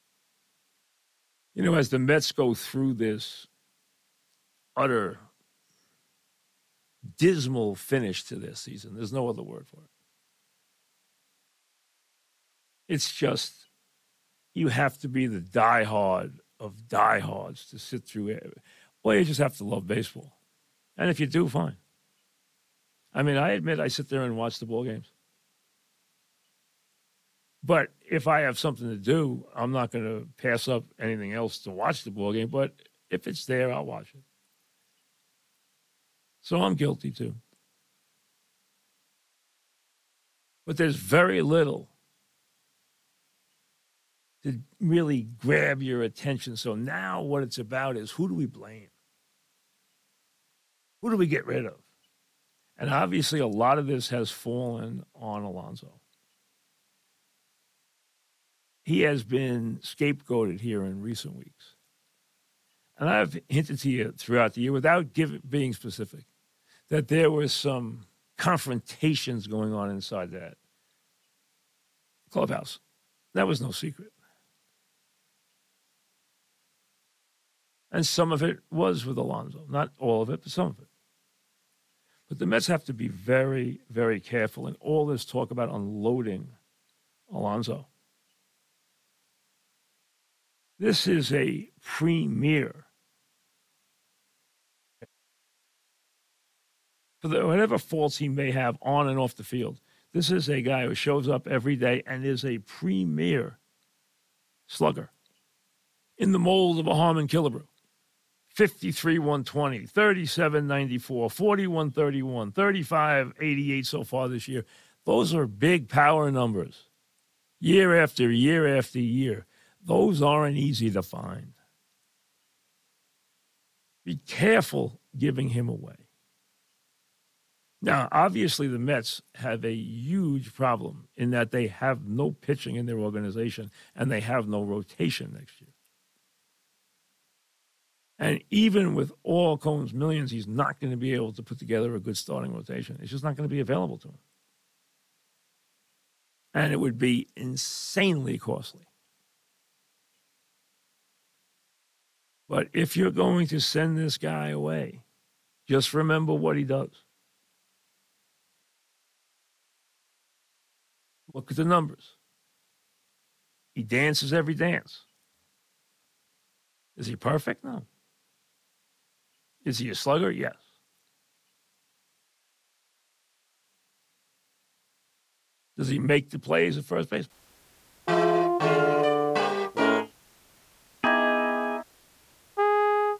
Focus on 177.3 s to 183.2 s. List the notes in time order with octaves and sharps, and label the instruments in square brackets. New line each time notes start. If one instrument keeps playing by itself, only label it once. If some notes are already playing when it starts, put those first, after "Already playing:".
[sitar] E3 G#3 E4 [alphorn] F4
[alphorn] D3 [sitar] D#3 G#3 F4
[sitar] D5
G3 A#3 G4
[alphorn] A2 [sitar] G#3 C#4 A#4
[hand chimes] B3 D6 G#6 [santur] D#4 E4 G5 [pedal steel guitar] G#4
[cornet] G#4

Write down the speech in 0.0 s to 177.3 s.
You know, as the Mets go through this utter dismal finish to their season, there's no other word for it. It's just, you have to be the diehard of diehards to sit through it. Or you just have to love baseball. And if you do, fine. I mean, I admit I sit there and watch the ball games. But if I have something to do, I'm not going to pass up anything else to watch the ball game. But if it's there, I'll watch it. So I'm guilty too. But there's very little to really grab your attention. So now what it's about is who do we blame? Who do we get rid of? And obviously, a lot of this has fallen on Alonso. He has been scapegoated here in recent weeks. And I've hinted to you throughout the year, without being specific, that there were some confrontations going on inside that clubhouse. That was no secret. And some of it was with Alonso, Not all of it, but some of it. But the Mets have to be very, very careful in all this talk about unloading Alonso. This is a premier. For the, whatever faults he may have on and off the field, this is a guy who shows up every day and is a premier slugger in the mold of a Harmon Killebrew. 53 120, 37 94, 41 31, 35 88 so far this year. Those are big power numbers. Year after year after year. Those aren't easy to find. Be careful giving him away. Now, obviously, the Mets have a huge problem in that they have no pitching in their organization and they have no rotation next year. And even with all Cohen's millions, he's not going to be able to put together a good starting rotation. It's just not going to be available to him. And it would be insanely costly. But if you're going to send this guy away, just remember what he does. Look at the numbers. He dances every dance. Is he perfect? No. Is he a slugger? Yes. Does he make the plays at first base?